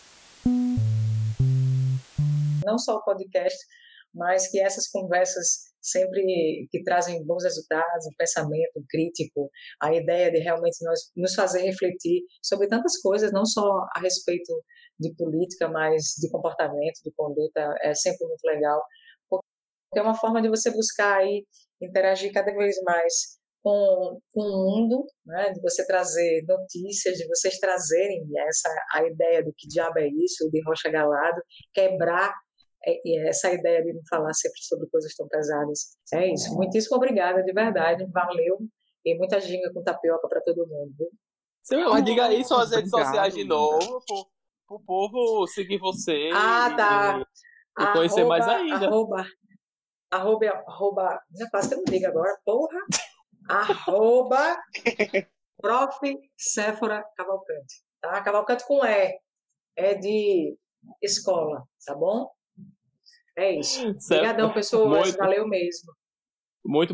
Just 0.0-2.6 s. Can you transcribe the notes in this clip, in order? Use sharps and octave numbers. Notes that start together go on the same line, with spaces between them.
B3
A2
C3
D3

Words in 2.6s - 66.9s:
não só o podcast, mas que essas conversas sempre que trazem bons resultados, um pensamento crítico, a ideia de realmente nós nos fazer refletir sobre tantas coisas, não só a respeito de política, mas de comportamento, de conduta, é sempre muito legal, porque é uma forma de você buscar aí interagir cada vez mais com, com o mundo, né, de você trazer notícias, de vocês trazerem essa a ideia do que diabo é isso, de Rocha Galado, quebrar é, essa ideia de não falar sempre sobre coisas tão pesadas. É isso. Muitíssimo obrigada, de verdade. Valeu. E muita ginga com tapioca para todo mundo. Viu? Sim, mas diga aí suas redes sociais de novo, para o povo seguir você. Ah, tá. E, e conhecer arroba, mais ainda. Arroba, arroba, arroba, quase que eu não digo agora, porra arroba prof. Séfora Cavalcante. Tá? Cavalcante com E. É de escola, tá bom? É isso. Obrigadão, pessoas. Muito, Valeu mesmo. Muito,